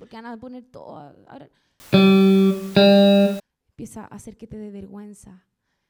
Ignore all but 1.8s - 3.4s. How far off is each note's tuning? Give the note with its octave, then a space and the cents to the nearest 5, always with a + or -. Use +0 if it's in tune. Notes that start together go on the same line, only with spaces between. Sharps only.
G3 -25
G3 +30